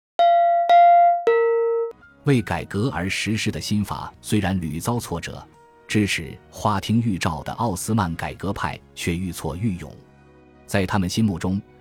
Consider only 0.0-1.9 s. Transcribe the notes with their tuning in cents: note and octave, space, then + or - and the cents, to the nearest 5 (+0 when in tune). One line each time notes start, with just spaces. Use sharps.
F5 -25
F5 -10
A#4 -15